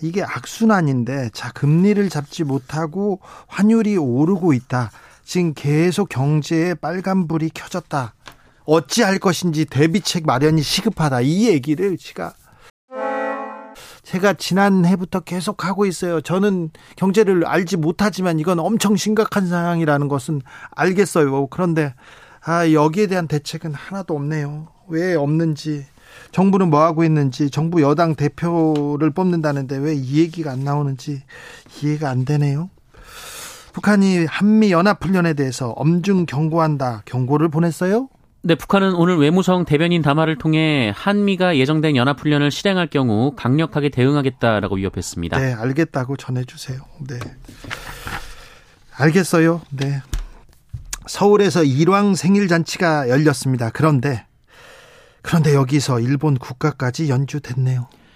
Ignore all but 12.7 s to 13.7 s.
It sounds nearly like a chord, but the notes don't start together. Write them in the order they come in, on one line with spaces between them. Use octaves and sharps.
C4 A3 C#4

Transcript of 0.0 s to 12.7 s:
이게 악순환인데 자 금리를 잡지 못하고 환율이 오르고 있다. 지금 계속 경제에 빨간불이 켜졌다. 어찌할 것인지 대비책 마련이 시급하다. 이 얘기를 제가